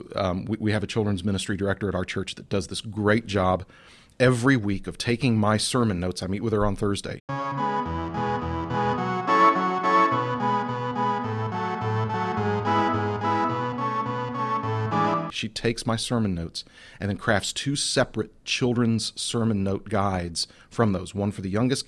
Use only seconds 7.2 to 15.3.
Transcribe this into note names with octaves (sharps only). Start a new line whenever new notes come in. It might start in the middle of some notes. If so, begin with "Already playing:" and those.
C#3
G#3 B3
E2
B2 G#3
E2
B2 G#3
F#3
C#4 E4 A4 C#5
F#3
C#4 E4 A4 C#5
B2
G#3 B3
B2
G#3 B3
A2
F#3 A3
A2
F#3 A3
G#2
G#3 B3 E4
G#2
G#3 B3 E4
B2
A3 C#4
B2
A3 C#4
A2
E3 G#3 D4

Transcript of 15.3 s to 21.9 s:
She takes my sermon notes and then crafts two separate children's sermon note guides from those one for the youngest